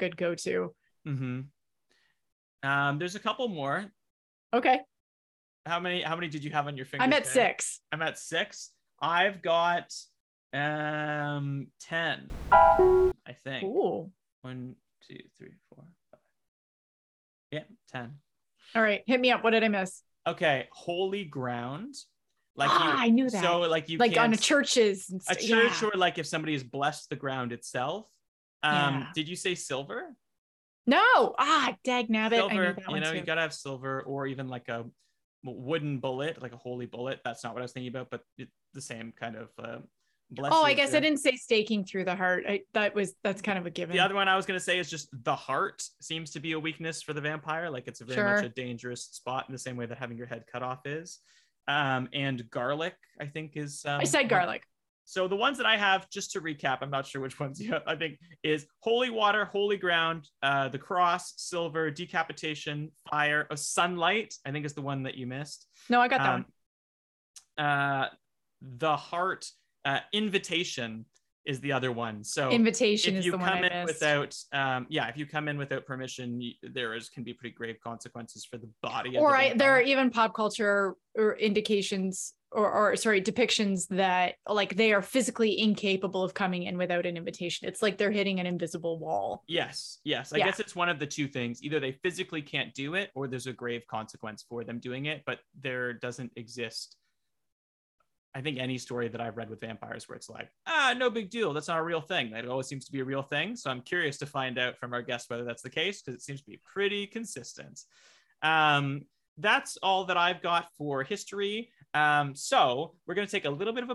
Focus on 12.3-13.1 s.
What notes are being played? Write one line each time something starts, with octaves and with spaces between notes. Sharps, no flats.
E5 G5 G#5 B5 F6
F#4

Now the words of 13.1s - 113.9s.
I think. Ooh. One, two, three, four, five. Yeah, ten. all right hit me up what did i miss Okay, holy ground. Like Ah, you, I knew that. So like you like on a churches and a church yeah. or like if somebody has blessed the ground itself. Um, Yeah. did you say silver? no ah dag nabbit silver, you know, too. you gotta have silver or even like a wooden bullet, like a holy bullet. That's not what I was thinking about, but it, the same kind of uh, oh i guess i didn't say staking through the heart I, that was that's kind of a given The other one I was going to say is just the heart seems to be a weakness for the vampire. Like it's a very much a dangerous spot in the same way that having your head cut off is. Um, and garlic, I think, is. Um, i said garlic So the ones that I have, just to recap, I'm not sure which ones you have. I think is holy water, holy ground, uh, the cross, silver, decapitation, fire, oh, sunlight. I think is the one that you missed. no i got that one Um, uh, the heart, uh, invitation is the other one. So invitation if is you the one come in missed without, um, yeah, if you come in without permission, you, there is can be pretty grave consequences for the body. of or the I, there are even pop culture or indications or, or sorry depictions that like they are physically incapable of coming in without an invitation it's like they're hitting an invisible wall Yes, yes. I Yeah. guess it's one of the two things. Either they physically can't do it, or there's a grave consequence for them doing it. But there doesn't exist. I think any story that I've read with vampires where it's like, ah, no big deal. That's not a real thing. That always seems to be a real thing. So I'm curious to find out from our guest whether that's the case because it seems to be pretty consistent. Um, that's all that I've got for history. Um, so we're going to take a little bit of a